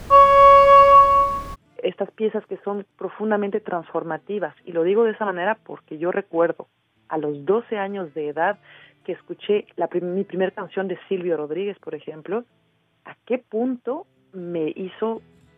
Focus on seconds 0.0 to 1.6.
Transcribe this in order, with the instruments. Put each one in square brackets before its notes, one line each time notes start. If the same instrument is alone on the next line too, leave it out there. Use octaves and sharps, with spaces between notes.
[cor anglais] C#5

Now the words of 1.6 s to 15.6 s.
estas piezas que son profundamente transformativas. Y lo digo de esa manera porque yo recuerdo a los 12 años de edad que escuché la, mi primera canción de Silvio Rodríguez, por ejemplo, a qué punto me hizo